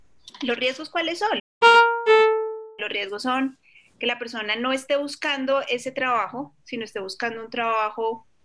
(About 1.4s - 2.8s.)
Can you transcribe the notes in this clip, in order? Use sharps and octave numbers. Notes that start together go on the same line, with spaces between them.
A#4
A4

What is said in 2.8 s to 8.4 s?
Los riesgos son que la persona no esté buscando ese trabajo, sino esté buscando un trabajo